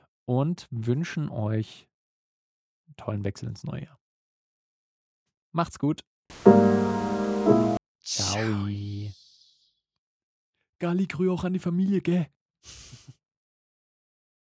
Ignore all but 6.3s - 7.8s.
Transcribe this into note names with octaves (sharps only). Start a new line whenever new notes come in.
G#2 G3 A#3
A#2 G#3 E4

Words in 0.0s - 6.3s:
und wünschen euch tollen Wechsel ins neue Jahr. Macht's gut.